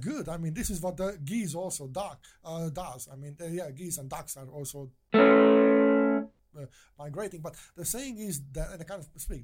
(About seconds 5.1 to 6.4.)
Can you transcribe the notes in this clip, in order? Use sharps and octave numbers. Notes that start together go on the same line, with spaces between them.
A3 C#4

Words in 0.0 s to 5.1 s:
good. I mean, this is what the geese also duck, uh, does. I mean, uh, yeah, geese and ducks are also